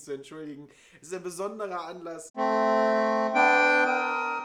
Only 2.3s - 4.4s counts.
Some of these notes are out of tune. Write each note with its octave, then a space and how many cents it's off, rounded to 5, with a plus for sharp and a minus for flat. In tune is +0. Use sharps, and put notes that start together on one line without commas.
A3 +0 C4 +0
B3 +30 D4 +0 G5 +0
A#4 +0 D#6 +25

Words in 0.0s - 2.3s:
zu entschuldigen. Es ist ein besonderer Anlass.